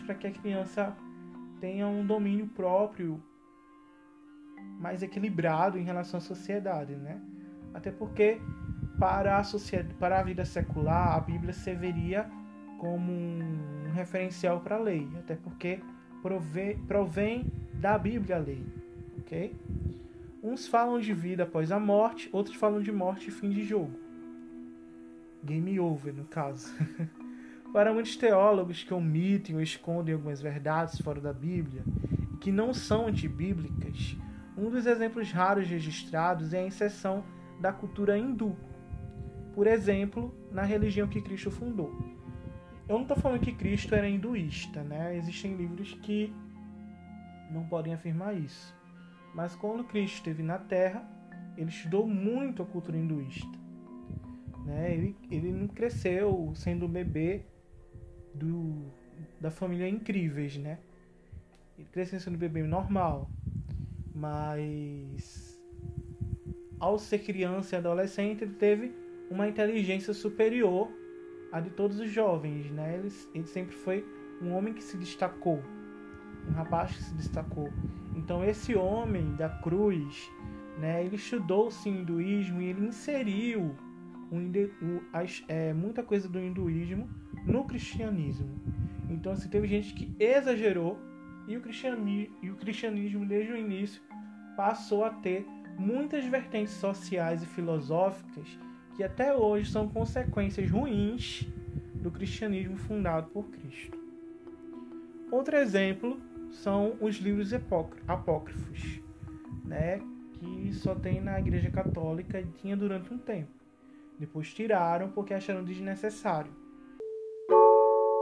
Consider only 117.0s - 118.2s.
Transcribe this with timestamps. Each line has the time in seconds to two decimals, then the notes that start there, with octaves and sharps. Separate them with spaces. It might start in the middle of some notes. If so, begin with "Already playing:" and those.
Already playing: A4
117.49 F#4 A4 C#5 A5 C#6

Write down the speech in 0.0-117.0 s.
para que a criança tenha um domínio próprio mais equilibrado em relação à sociedade, né? Até porque para a sociedade, para a vida secular, a Bíblia serviria como um referencial para a lei, até porque prove, provém da Bíblia a lei, ok? Uns falam de vida após a morte, outros falam de morte e fim de jogo. Game over, no caso. para muitos teólogos que omitem ou escondem algumas verdades fora da Bíblia que não são antibíblicas, um dos exemplos raros registrados é a inserção da cultura hindu, por exemplo, na religião que Cristo fundou. Eu não estou falando que Cristo era hinduísta, né? Existem livros que não podem afirmar isso. Mas quando Cristo esteve na Terra, ele estudou muito a cultura hinduísta. Né? Ele, ele não cresceu sendo um bebê do, da família Incríveis, né? Ele cresceu sendo um bebê normal. Mas ao ser criança e adolescente, ele teve uma inteligência superior à de todos os jovens, né? Ele, ele sempre foi um homem que se destacou, um rapaz que se destacou. Então esse homem da cruz, né? Ele estudou o hinduísmo e ele inseriu o, o, as, é, muita coisa do hinduísmo no cristianismo. Então assim, teve gente que exagerou e o cristianismo, e o cristianismo desde o início passou a ter muitas vertentes sociais e filosóficas que até hoje são consequências ruins do cristianismo fundado por Cristo. Outro exemplo são os livros apócrifos, né, que só tem na Igreja Católica e tinha durante um tempo. Depois tiraram porque acharam desnecessário.